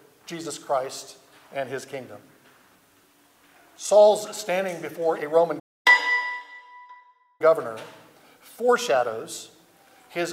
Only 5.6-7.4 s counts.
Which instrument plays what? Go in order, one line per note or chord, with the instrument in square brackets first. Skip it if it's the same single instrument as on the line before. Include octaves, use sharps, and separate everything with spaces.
[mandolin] B5